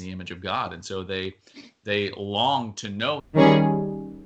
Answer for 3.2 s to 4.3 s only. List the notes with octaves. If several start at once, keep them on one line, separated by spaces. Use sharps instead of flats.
D#3 G3 C#4 G#4